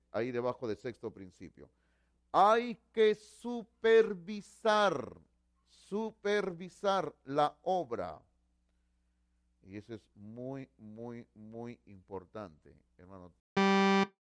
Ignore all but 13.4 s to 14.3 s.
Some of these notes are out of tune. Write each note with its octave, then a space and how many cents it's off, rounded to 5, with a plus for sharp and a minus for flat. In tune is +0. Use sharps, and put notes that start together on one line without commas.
G3 -5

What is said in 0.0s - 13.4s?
ahí debajo del sexto principio, hay que supervisar supervisar la obra. Y eso es muy, muy, muy importante. Hermano,